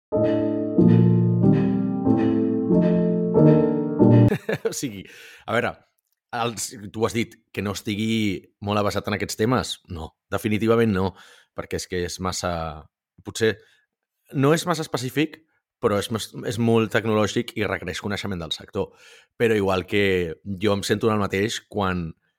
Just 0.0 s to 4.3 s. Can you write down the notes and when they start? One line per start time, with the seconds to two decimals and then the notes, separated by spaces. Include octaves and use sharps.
0.12 A2 A3 D4 A4 D#5
0.76 A#2 F3 A#3
1.41 D#3 G3 C4
2.05 A2 A3 C4
2.70 F3 A3 D#4
3.34 D#3 A#3 D4 A4
3.99 A#2 G3 D4